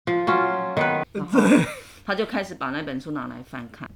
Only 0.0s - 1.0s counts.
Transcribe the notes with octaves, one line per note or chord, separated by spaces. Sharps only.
F3
F#3 C#4 F4
D#3 B3 B4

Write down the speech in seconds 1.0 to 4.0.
”然后他就开始把那本书拿来翻看。